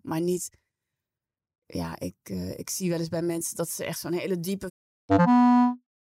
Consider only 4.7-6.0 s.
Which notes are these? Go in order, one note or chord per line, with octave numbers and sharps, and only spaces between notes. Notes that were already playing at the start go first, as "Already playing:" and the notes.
G2
F3
B3